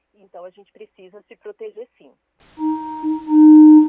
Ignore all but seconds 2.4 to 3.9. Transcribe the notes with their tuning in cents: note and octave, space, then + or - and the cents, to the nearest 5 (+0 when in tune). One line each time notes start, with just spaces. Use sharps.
D#4 +5
D#4 -25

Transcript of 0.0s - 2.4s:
Então a gente precisa se proteger sim.